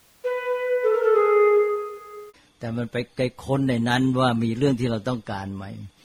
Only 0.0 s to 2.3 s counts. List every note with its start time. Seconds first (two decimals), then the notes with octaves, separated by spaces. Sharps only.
0.24 B4
0.84 A4
0.94 A#4
1.03 A4
1.14 G#4